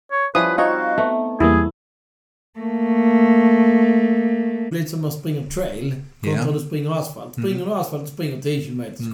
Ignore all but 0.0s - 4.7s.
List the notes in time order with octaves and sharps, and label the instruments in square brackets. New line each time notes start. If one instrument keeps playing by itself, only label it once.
[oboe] C#5
[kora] F3 G3 C#4 [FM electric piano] E4 F4 [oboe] B4 [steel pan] D#6
[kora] C4 D#4 C#5 [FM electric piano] F4 D#5 F5 [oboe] F#4
[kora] A3 [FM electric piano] B3
[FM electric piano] E2 G3 A#3 [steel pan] E4 [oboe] G#4
[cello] A3 A#3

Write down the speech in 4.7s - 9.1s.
Lite som man springer trail kontra Ja. du springer asfalt. Mm. Springer du asfalt och springer 10 km så Mm.